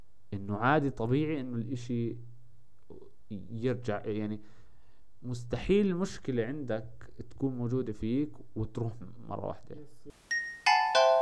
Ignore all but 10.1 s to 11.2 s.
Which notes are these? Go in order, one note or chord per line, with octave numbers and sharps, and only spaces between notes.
A#6
F#5 G#5 A5 B5 A6 C7
C5 E5 G5 A5 C6 F#6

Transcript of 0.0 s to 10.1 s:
إنه عادي طبيعي إنه الإشي يرجع يعني مستحيل المشكلة عندك تكون موجودة فيك وتروح مرة واحدة.